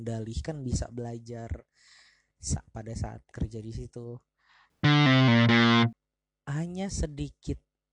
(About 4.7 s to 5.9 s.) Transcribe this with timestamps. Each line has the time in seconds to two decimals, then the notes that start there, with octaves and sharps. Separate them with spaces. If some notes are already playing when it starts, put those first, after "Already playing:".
4.84 D3
5.06 C3
5.28 A#2
5.49 A#2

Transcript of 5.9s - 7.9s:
Hanya sedikit